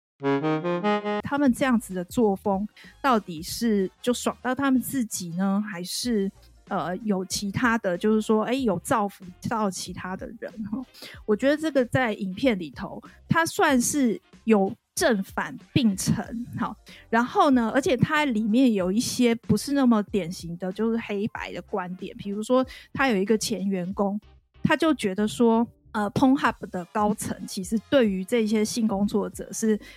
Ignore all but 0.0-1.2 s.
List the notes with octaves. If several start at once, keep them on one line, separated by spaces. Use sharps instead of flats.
C#3
D#3
F3
G#3
G#3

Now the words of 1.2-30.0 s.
他们这样子的作风，到底是就爽到他们自己呢，还是？呃，有其他的就是说，哎，有造福到其他的人哈。我觉得这个在影片里头，它算是有正反并陈，好，然后呢，而且它里面有一些不是那么典型的，就是黑白的观点。比如说，他有一个前员工，他就觉得说，呃 p o n h u b 的高层其实对于这些性工作者是